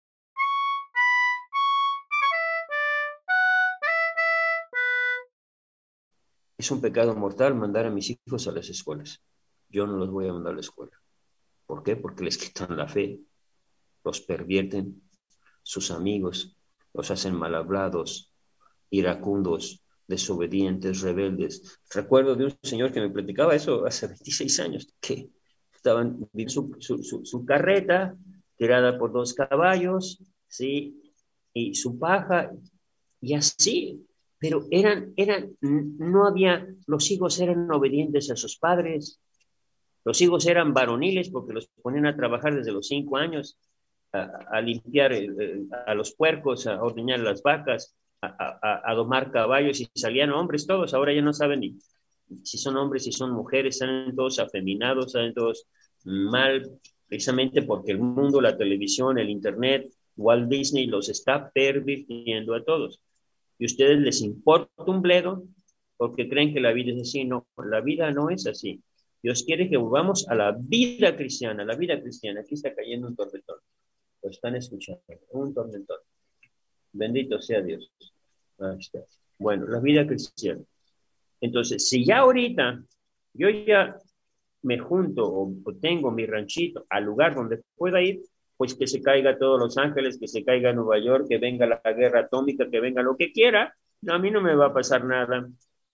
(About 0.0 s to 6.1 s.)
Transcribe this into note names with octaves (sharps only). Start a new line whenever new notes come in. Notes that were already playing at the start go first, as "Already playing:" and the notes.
C#6
B5
C#6
D6
C#6
E5
D5
F#5
D5
E5
E5
B4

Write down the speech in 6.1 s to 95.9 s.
es un pecado mortal mandar a mis hijos a las escuelas. Yo no los voy a mandar a la escuela. ¿Por qué? Porque les quitan la fe, los pervierten, sus amigos los hacen mal hablados, iracundos, desobedientes, rebeldes. Recuerdo de un señor que me platicaba eso hace 26 años, que estaban su, su, su, su carreta tirada por dos caballos, ¿sí? y su paja, y así, pero eran, eran, no había, los hijos eran obedientes a sus padres, los hijos eran varoniles porque los ponían a trabajar desde los cinco años, a, limpiar a los puercos, a ordeñar las vacas, a, a, domar caballos y salían hombres todos, ahora ya no saben ni si son hombres, si son mujeres, salen todos afeminados, salen todos mal, precisamente porque el mundo, la televisión, el internet, Walt Disney los está pervirtiendo a todos y ustedes les importa un bledo porque creen que la vida es así. No, la vida no es así. Dios quiere que volvamos a la vida cristiana, la vida cristiana. Aquí está cayendo un tormentón. Lo están escuchando, un tormentón. Bendito sea Dios. Bueno, la vida cristiana. Entonces, si ya ahorita yo ya me junto o, o tengo mi ranchito al lugar donde pueda ir, pues que se caiga todos Los Ángeles, que se caiga Nueva York, que venga la guerra atómica, que venga lo que quiera, a mí no me va a pasar nada.